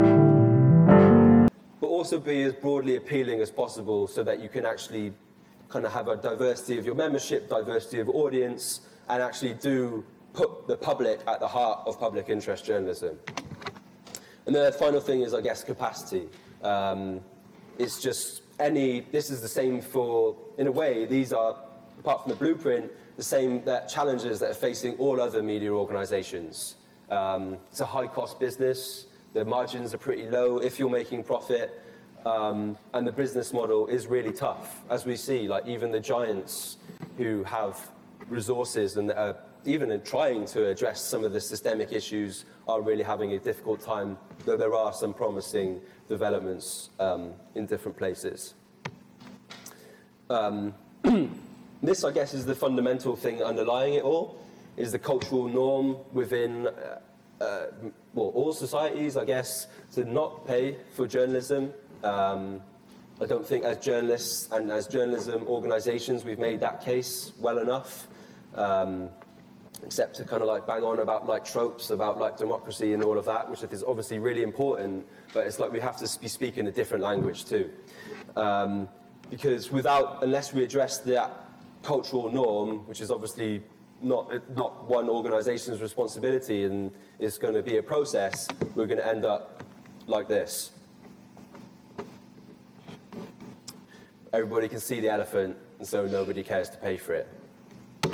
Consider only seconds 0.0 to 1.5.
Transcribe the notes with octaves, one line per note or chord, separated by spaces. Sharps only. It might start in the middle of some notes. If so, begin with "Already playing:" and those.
Already playing: A2 E3 G3
D3
A#2
C3
E3
G2 D3 F3 G3
A#3